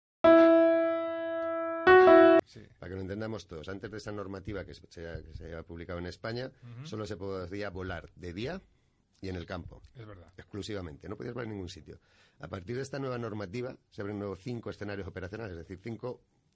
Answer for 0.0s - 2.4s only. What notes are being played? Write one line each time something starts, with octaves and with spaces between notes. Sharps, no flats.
E4
F#4
E4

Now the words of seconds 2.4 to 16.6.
Sí. Para que lo entendamos todos, antes de esa normativa que se, que se había publicado en España, solo se podía volar de día y en el campo Es verdad. exclusivamente, no podías volar en ningún sitio. A partir de esta nueva normativa se abren nuevos cinco escenarios operacionales, es decir, cinco